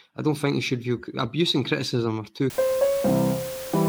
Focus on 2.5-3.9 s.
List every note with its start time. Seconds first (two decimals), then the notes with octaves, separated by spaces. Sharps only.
2.58 C5
2.81 C#5
3.04 C2 C3 E3 C5
3.73 E3 G3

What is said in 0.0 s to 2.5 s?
I don't think you should view abuse and criticism are two